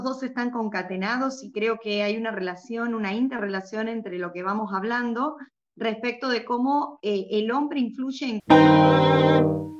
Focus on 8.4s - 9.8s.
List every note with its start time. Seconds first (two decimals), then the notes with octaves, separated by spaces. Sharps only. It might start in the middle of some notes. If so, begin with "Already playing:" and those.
8.50 G2 D#3 C4 D#4 B4 G5 A#5